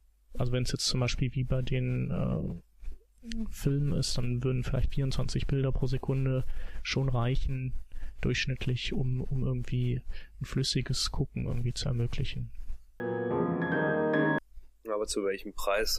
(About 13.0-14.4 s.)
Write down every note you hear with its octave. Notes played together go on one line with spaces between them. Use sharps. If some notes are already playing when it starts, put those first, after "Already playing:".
Already playing: A#2 F#3 B3 G#6
E2 C#3 F3 G#3 C4
G#6
D#3 G3 A#3 D#4 G6
D#3 G#3 C#4 G#6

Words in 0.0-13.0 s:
also wenn es jetzt zum Beispiel wie bei den äh, Filmen ist, dann würden vielleicht 24 Bilder pro Sekunde schon reichen, durchschnittlich, um, um irgendwie ein flüssiges Gucken irgendwie zu ermöglichen.